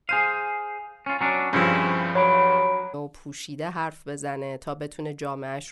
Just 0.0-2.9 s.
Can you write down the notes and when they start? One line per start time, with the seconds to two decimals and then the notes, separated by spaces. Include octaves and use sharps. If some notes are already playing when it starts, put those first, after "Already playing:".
0.09 G#4 C5 F5 D#7
1.06 C#4 F4
1.21 F#3 C#4 D4
1.53 G2 C#3 F3 C4 C#4 E4
2.15 F#3 C#5 B5 D7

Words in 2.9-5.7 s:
و پوشیده حرف بزنه تا بتونه جامعهش